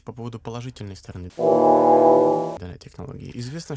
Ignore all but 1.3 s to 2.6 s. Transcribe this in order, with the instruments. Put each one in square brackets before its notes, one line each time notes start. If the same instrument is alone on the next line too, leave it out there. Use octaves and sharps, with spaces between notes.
[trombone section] D#2 A#2 E3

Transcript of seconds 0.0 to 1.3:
по поводу положительной стороны